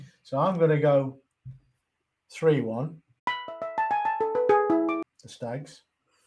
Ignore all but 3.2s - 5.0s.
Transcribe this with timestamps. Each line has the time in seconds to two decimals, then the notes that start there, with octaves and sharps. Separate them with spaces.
3.27 B5
3.48 E5
3.62 E5
3.78 A5
3.91 G#5
4.05 A5
4.21 A4
4.35 B4
4.49 G#4
4.70 E4
4.89 D6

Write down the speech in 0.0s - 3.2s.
So I'm going to go 3 1,